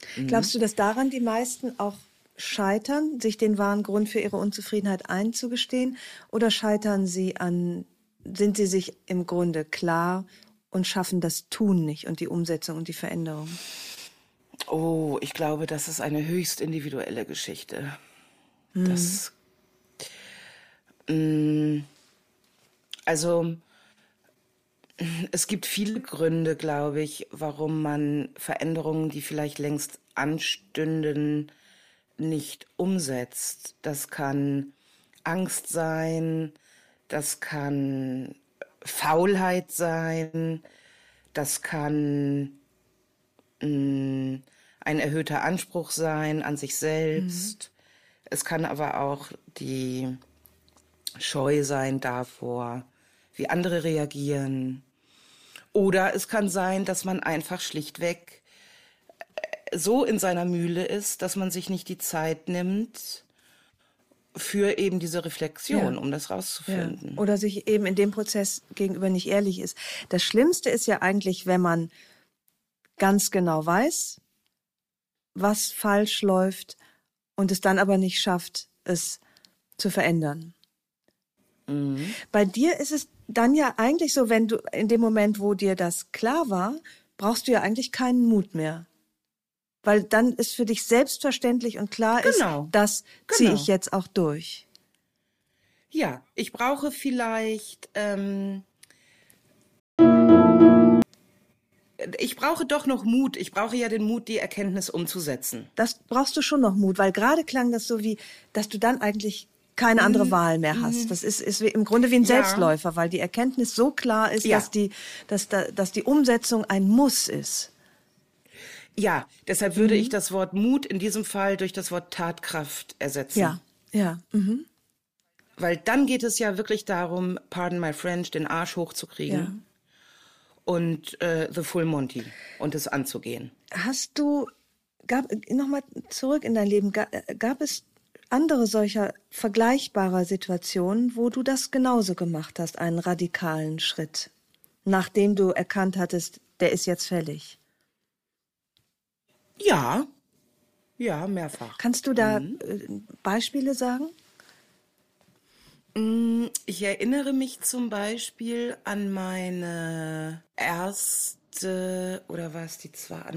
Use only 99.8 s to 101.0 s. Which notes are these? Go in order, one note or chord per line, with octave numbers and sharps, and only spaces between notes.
A#2 E4
F3 A3 E4
A#2 E4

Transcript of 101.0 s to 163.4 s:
ich brauche doch noch Mut. Ich brauche ja den Mut, die Erkenntnis umzusetzen. Das brauchst du schon noch Mut, weil gerade klang das so wie, dass du dann eigentlich keine andere mhm. Wahl mehr hast. Mhm. Das ist, ist im Grunde wie ein Selbstläufer, ja. weil die Erkenntnis so klar ist, ja. dass, die, dass, da, dass die Umsetzung ein Muss ist. Ja, deshalb würde mhm. ich das Wort Mut in diesem Fall durch das Wort Tatkraft ersetzen. Ja, ja. Mhm. Weil dann geht es ja wirklich darum, pardon my French, den Arsch hochzukriegen. Ja. Und äh, The Full Monty und es anzugehen. Hast du, gab, nochmal zurück in dein Leben, gab, gab es andere solcher vergleichbarer Situationen, wo du das genauso gemacht hast, einen radikalen Schritt, nachdem du erkannt hattest, der ist jetzt fällig? Ja, ja, mehrfach. Kannst du da mhm. Äh, Beispiele sagen? Mm, ich erinnere mich zum Beispiel an meine erste, oder war es die zwei, an